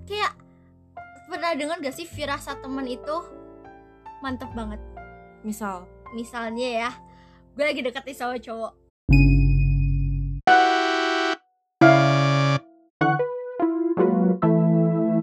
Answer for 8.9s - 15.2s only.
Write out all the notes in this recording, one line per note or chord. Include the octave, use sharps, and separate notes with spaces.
G1 C#3 D#7
E4 F#4 G4 F#5
C#3 E4 D5 F5
D3 E3 F#5 C#6 F#6
B4
E4 F4
F#3 G#3 A#3 F4 F#4 B4
E3 A3 E4 E5